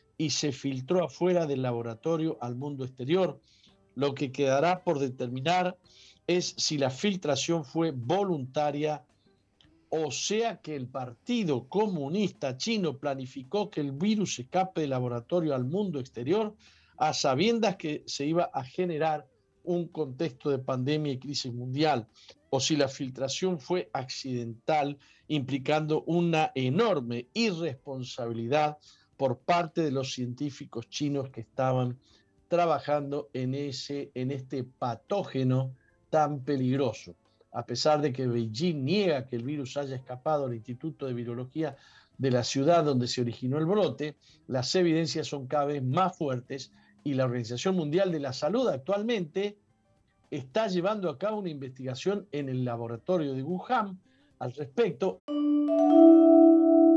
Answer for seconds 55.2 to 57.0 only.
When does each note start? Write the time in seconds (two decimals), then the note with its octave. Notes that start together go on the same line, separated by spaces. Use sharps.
55.28 D4 D5
55.68 E5
55.79 F#5
55.90 E4 E5